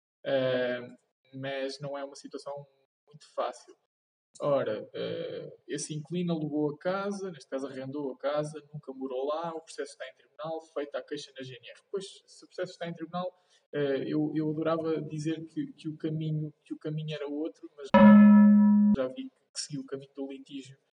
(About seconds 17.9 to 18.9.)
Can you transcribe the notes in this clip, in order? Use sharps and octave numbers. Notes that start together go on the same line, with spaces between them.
G#3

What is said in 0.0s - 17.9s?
uh, mas não é uma situação muito fácil. Ora, uh, esse inquilino alugou a casa, neste caso arrendou a casa, nunca morou lá, o processo está em tribunal, feita a queixa na GNR. Pois, se o processo está em tribunal, uh, eu, eu adorava dizer que, que, o caminho, que o caminho era outro, mas